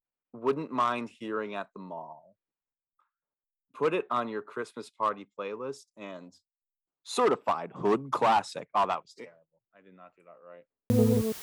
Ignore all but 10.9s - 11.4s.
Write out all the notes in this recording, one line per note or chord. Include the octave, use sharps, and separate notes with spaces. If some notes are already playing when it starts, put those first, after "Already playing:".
Already playing: A2 B3
A3
A3